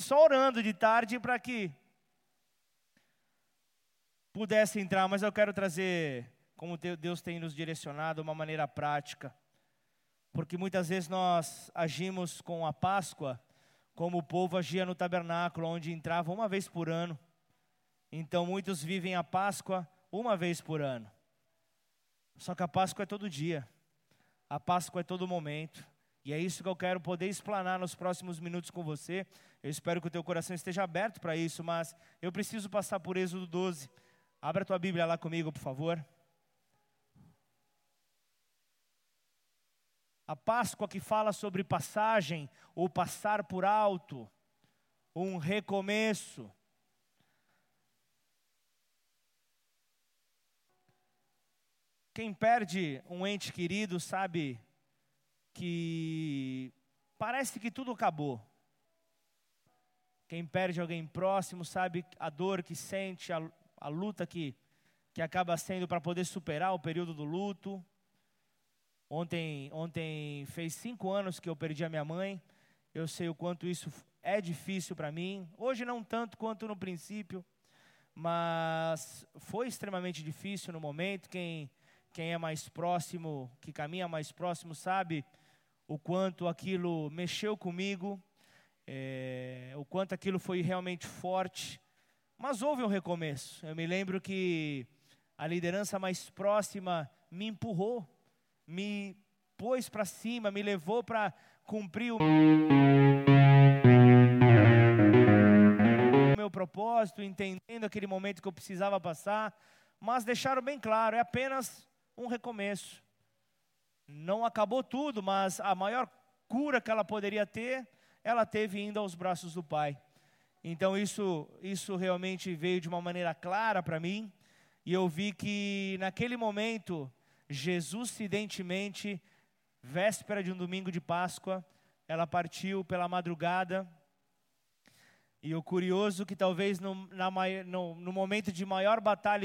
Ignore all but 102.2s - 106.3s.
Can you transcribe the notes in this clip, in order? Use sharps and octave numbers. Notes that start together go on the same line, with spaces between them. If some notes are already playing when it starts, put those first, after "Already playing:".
Already playing: D#3
C#3
C#3
B2
B2
A#2
G#2
A#2
G#2
B2
G#2
G#2
A#2
B2
C#3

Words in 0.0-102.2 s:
só orando de tarde para que pudesse entrar, mas eu quero trazer, como Deus tem nos direcionado, uma maneira prática. Porque muitas vezes nós agimos com a Páscoa como o povo agia no tabernáculo, onde entrava uma vez por ano. Então muitos vivem a Páscoa uma vez por ano. Só que a Páscoa é todo dia. A Páscoa é todo momento. E é isso que eu quero poder explanar nos próximos minutos com você. Eu espero que o teu coração esteja aberto para isso, mas eu preciso passar por Êxodo 12. Abra a tua Bíblia lá comigo, por favor. A Páscoa que fala sobre passagem ou passar por alto, um recomeço. Quem perde um ente querido sabe que parece que tudo acabou. Quem perde alguém próximo sabe a dor que sente, a, a luta que, que acaba sendo para poder superar o período do luto. Ontem, ontem fez cinco anos que eu perdi a minha mãe. Eu sei o quanto isso é difícil para mim. Hoje não tanto quanto no princípio, mas foi extremamente difícil no momento. Quem quem é mais próximo, que caminha mais próximo, sabe o quanto aquilo mexeu comigo, é, o quanto aquilo foi realmente forte. Mas houve um recomeço. Eu me lembro que a liderança mais próxima me empurrou, me pôs para cima, me levou para cumprir o